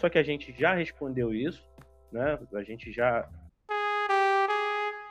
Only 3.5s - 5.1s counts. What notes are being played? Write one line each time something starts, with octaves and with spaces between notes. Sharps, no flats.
G#4
G4
G#4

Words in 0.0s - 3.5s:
só que a gente já respondeu isso, né? A gente já